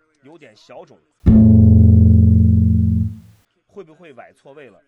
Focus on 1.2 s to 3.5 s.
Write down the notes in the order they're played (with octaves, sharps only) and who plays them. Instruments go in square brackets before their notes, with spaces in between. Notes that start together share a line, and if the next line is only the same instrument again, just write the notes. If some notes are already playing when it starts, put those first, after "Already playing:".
[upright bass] F2 A2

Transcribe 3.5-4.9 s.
会不会崴错位了？